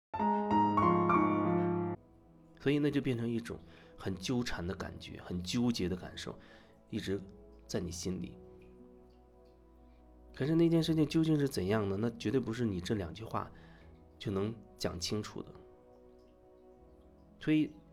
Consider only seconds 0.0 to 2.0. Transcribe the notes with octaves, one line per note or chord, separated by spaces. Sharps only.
A5
G#3 A#5
G#2 A#5
C#6
F3 C6
D6
G#2 C#6
F3